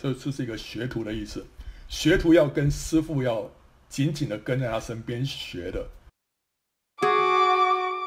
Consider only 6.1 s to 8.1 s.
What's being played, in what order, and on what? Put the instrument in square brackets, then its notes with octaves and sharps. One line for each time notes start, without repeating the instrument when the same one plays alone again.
[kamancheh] F#4 [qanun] G#4 [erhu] D6